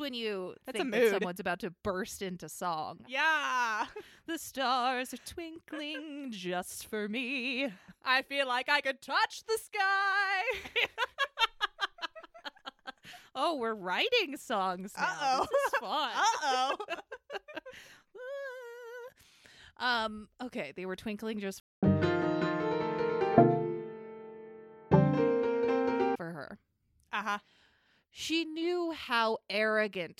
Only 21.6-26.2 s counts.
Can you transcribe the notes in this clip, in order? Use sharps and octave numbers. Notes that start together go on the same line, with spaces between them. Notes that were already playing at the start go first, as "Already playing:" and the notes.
G2 D3 D#3 G3 D#4
F3 F4
D#3 D#4
F3 F4
A4
A#4
A3 A4
A#4
A4
G4
A3 A4
C3 D#3 A#3 F4
F2 D3 G3 C4 D4 C5
C5
A#3 A#4
A#3 A#4
A#4
C4 C5
A#3 A#4
G4